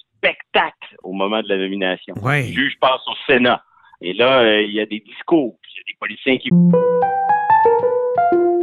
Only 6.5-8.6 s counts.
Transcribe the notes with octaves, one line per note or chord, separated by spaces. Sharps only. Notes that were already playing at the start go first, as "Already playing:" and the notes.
F3
B4
G5
G#5
A5
A#4
B4
F5
F4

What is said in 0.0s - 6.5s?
spectacle au moment de la nomination. Le juge passe au Sénat. Et là, euh, il y a des discours, des policiers qui